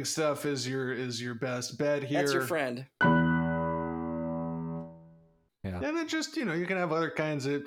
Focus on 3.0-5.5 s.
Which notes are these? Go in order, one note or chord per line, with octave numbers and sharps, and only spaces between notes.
E2 B5 F#6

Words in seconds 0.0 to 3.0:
stuff is your is your best bet here. That's your friend.